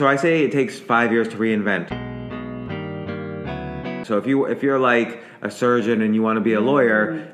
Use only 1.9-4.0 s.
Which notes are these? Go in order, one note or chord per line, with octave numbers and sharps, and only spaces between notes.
B1 B2 G#3
B1 B2 G#3
G2 D#3 G3 A#3
G2 D#3 G3 A#3
D2 C#3 F#3 B3 E4
C#3 F#3 B3 E4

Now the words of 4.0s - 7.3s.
So if you if you're like a surgeon and you want to be a lawyer,